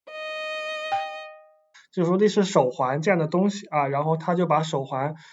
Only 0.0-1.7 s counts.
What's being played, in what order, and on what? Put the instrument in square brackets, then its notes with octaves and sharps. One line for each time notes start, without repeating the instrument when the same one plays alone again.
[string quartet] D#5
[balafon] G5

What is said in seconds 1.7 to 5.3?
就是说类似手环这样的东西啊，然后他就把手环